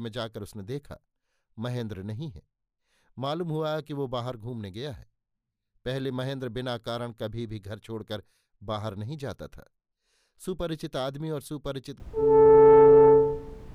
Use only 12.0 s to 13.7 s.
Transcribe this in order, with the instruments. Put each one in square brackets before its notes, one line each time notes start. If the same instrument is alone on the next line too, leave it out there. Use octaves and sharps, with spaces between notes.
[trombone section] C#3 A4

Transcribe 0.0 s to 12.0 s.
में जाकर उसने देखा, महेंद्र नहीं है। मालूम हुआ कि वो बाहर घूमने गया है। पहले महेंद्र बिना कारण कभी भी घर छोड़कर बाहर नहीं जाता था। सुपरिचित आदमी और सुपरिचित